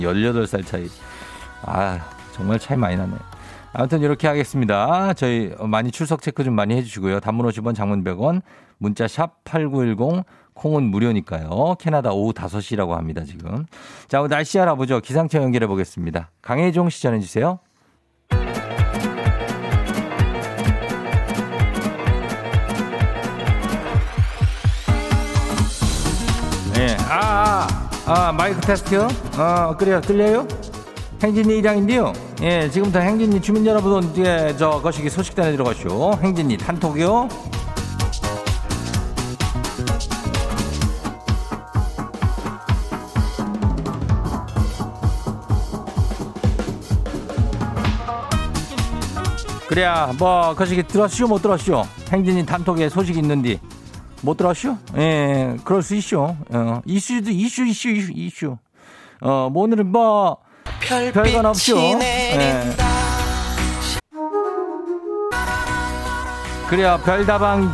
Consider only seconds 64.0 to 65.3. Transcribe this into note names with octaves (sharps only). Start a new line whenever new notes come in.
D#4
G#4
F#4
F4
D#4
F4
G#4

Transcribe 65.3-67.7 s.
그래요. 별다방